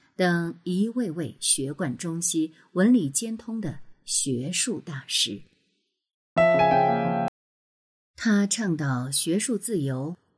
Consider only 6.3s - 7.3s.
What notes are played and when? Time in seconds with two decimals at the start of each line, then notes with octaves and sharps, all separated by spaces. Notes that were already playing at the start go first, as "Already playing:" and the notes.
6.36 F3 E5
6.54 C#3 G#5
6.71 C#3 G5
6.88 A#3
7.05 F3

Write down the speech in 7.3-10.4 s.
他倡导学术自由，